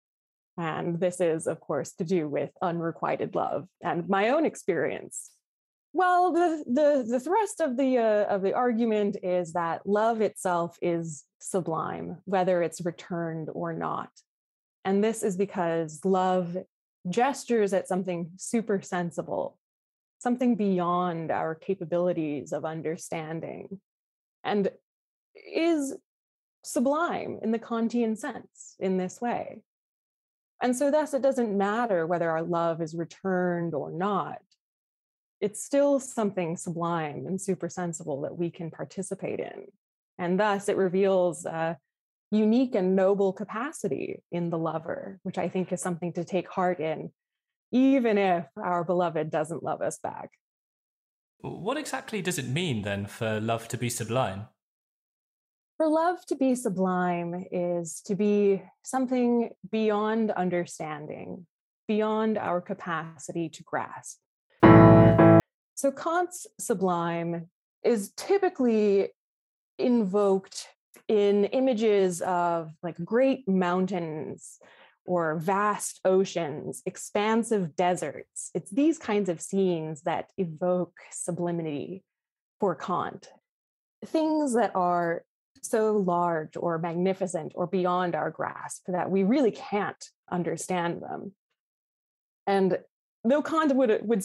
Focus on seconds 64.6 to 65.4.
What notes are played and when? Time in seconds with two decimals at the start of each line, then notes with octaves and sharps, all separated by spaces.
64.63 B1 A2 E3
65.18 A2 E3